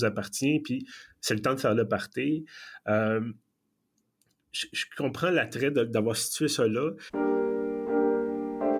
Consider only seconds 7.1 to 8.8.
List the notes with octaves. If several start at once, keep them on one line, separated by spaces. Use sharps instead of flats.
G3 A#3 D4 G4 A#4
G3 A#3 D4 G4 A#4
A3 D4 G4 C5